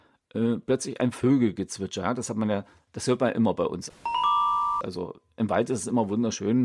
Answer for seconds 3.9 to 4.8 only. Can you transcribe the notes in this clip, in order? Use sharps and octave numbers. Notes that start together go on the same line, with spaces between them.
A#5
B5
D6